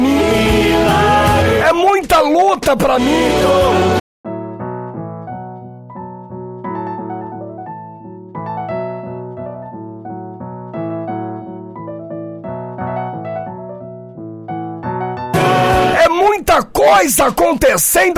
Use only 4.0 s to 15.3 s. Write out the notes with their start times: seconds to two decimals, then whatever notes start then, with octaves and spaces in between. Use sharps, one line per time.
4.25 A2 F#3 E5
4.59 B2 F#3
4.94 A2 E3
5.27 B2 F#3 F#5
5.61 B2 F#3
5.90 B5
5.95 B2 F#3 A5
6.29 B2 F#3
6.64 F#3 B5
6.67 A2
6.75 A5
6.87 A5
6.98 A2 F#3 A5
7.10 F#5
7.21 A5
7.32 A2 F#3 F#5
7.41 D5
7.49 E5
7.58 F#5
7.66 A2 E3 A5
8.00 A2 F#3
8.35 A2 E3 B5
8.46 A5
8.57 F#5
8.69 B2 F#3 E5
9.03 B2 F#3
9.37 B2 F#3 E5
9.46 D5
9.54 E5
9.62 A5
9.72 A2 F#3
10.05 A2 F#3 F#5
10.40 B2 F#3
10.74 A2 E3 E5
10.90 E5
11.08 A2 F#3 F#5
11.41 A2 F#3
11.75 A2 E3 B5
11.87 D5
11.99 E5
12.10 A2 E3 D5
12.44 B2 F#3 E5
12.78 B2 F#3 F#5
12.87 E5
12.96 F#5
13.13 A2 E3
13.25 E5
13.36 F#5
13.46 B2 F#3 A5
13.58 E5
13.69 D5
13.80 B2 F#3 E5
14.15 A2 E3
14.48 A2 E3 F#5
14.83 B2 F#3 A5
15.01 F#5
15.17 B2 A5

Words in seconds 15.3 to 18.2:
É muita coisa acontecendo